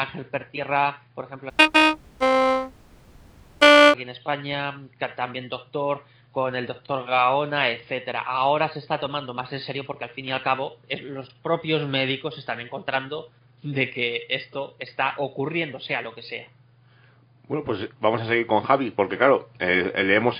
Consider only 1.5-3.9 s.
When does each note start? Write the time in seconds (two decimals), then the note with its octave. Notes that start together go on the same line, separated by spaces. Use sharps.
1.59 D#4
1.75 D#4
2.21 C4
3.62 D4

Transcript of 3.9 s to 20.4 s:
aquí en España también doctor con el doctor Gaona, etcétera. Ahora se está tomando más en serio porque al fin y al cabo eh, los propios médicos están encontrando de que esto está ocurriendo, sea lo que sea. Bueno, pues vamos a seguir con Javi, porque claro, eh, leemos